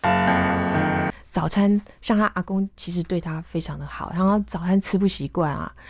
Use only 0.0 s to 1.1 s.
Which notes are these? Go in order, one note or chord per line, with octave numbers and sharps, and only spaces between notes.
F#1 F5 A5
F2
F#1
D#3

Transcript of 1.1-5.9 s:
早餐，像他阿公其实对他非常的好，然后早餐吃不习惯啊，